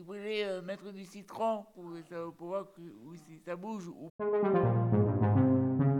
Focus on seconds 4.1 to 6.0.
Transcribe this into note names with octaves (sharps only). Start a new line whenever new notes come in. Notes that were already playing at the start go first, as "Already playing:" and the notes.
G#3
G#3
G3
F3
A#2
G#2
G2
G#2
C3
C#3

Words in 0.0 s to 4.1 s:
voulait euh, mettre du citron pour, voir si ça bouge ou